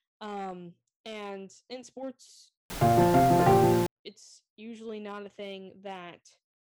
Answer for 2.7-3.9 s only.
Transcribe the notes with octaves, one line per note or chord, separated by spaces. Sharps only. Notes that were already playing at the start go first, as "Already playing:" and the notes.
A#2 F5
F3
C3 F5
F3
F4
A#2 G4
F3